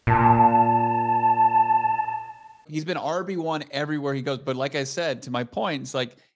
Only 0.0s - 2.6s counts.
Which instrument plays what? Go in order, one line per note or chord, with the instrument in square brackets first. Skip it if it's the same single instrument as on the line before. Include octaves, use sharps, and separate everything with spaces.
[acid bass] A#2 [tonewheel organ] A5